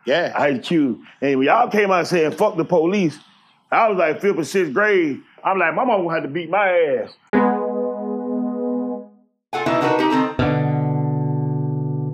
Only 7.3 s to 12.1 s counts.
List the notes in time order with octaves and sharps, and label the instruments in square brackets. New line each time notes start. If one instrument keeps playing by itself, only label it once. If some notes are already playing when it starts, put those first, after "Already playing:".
[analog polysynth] G#3 B3
[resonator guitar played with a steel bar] F4 A4 F#5 G#5
B2 D#3 E3 D#4 E4
D4 D#4 F#4 G4 A#4 B4
D#4 G4
D#3 C4 A4 A#5
[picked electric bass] B2 D3